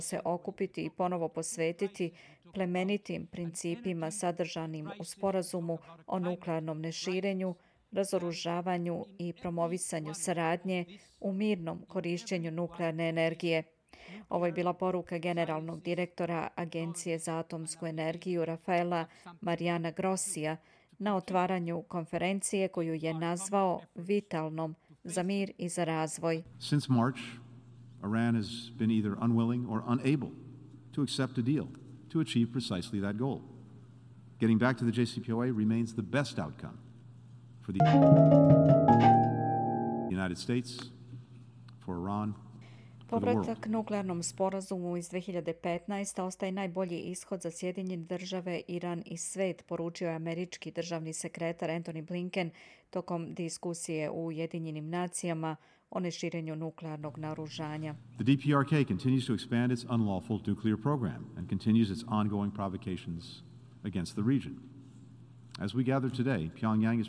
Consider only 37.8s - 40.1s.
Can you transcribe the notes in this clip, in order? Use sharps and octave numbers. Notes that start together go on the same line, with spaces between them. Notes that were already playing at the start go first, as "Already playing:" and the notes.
Already playing: D#3 F5
C#4
D#5
D#3 E5
C#4 D5
D#3 D#5
D#3 E5
A#2 G#5
G5